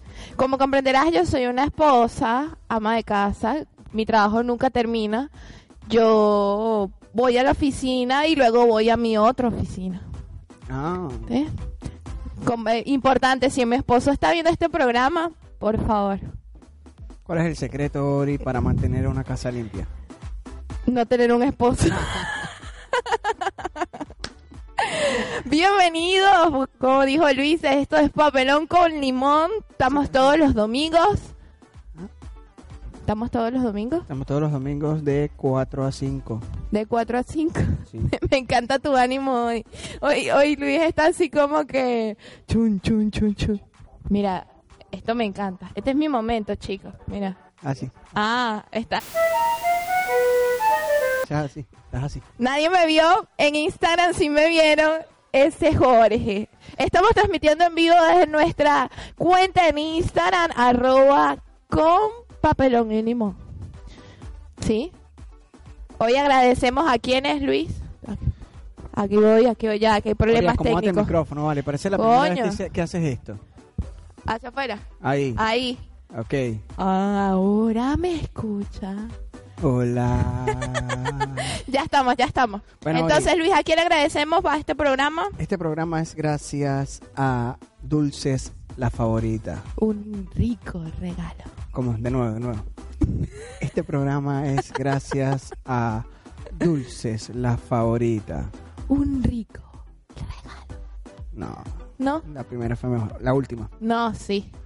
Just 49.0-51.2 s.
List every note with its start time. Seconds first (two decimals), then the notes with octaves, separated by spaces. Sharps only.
49.14 E5
49.33 A#5
49.62 F5
49.87 F#5
50.08 B4
50.59 A5
50.71 D#5
50.87 D5
51.00 C5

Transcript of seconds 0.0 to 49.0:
Como comprenderás, yo soy una esposa, ama de casa, mi trabajo nunca termina. Yo voy a la oficina y luego voy a mi otra oficina. Ah, ¿eh? Eh, importante, si mi esposo está viendo este programa, por favor, ¿cuál es el secreto, Ori, para mantener una casa limpia? no tener un esposo. Bienvenidos, como dijo Luis, esto es papelón con limón. Estamos todos los domingos. ¿Estamos todos los domingos? Estamos todos los domingos de 4 a 5. De 4 a 5. Sí. Me encanta tu ánimo hoy. Hoy, hoy Luis está así como que... Chun, chun, chun, chun. Mira, esto me encanta. Este es mi momento, chicos. Mira. Así. Ah, está.